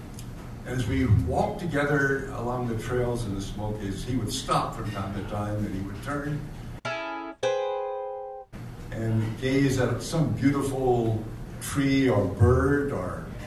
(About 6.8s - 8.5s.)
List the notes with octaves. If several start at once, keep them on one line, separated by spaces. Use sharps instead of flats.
C#4 E4 G#4 A4
G#4 B4 C5 G5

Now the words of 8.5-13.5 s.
and gaze at some beautiful tree or bird or